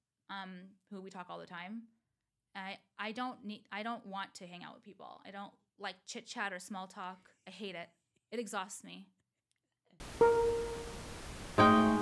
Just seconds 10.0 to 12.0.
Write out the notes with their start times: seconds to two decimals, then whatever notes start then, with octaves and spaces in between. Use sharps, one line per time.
10.21 A#4
11.58 G#3 A3 D#4 G5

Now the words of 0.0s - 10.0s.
um, who we talk all the time. I I don't need I don't want to hang out with people. I don't like chit chat or small talk. I hate it. It exhausts me.